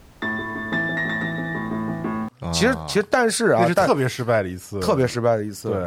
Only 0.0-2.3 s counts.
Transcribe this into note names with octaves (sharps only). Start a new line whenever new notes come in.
A2 A6
A2
A2
E3 A6
E3
A#6
A2 A6
E3 A#6
E3
A2
A2
E3
A2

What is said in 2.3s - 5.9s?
其实其实但是啊那，是但特别失败的一次，特别失败的一次，对。